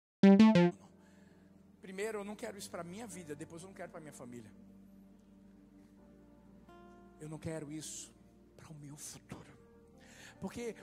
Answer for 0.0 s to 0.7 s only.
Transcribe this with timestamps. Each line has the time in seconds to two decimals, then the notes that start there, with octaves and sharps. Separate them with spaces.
0.23 G3
0.39 A3
0.55 F3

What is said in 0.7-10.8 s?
não. Primeiro, eu não quero isso para minha vida, depois eu não quero para minha família. Eu não quero isso para o meu futuro. Porque